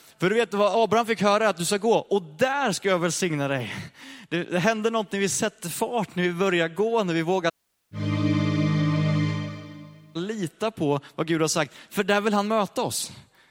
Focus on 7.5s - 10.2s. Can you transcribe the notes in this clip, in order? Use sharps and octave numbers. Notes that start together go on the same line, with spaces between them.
G#2 D#3 D4 D#5 C6 D6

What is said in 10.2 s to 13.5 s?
lita på vad Gud har sagt. För där vill han möta oss.